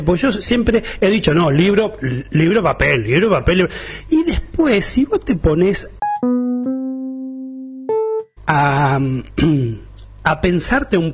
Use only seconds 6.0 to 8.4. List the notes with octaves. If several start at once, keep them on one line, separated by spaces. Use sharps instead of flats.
G#5
B3
C4
A4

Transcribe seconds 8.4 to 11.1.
a a pensarte un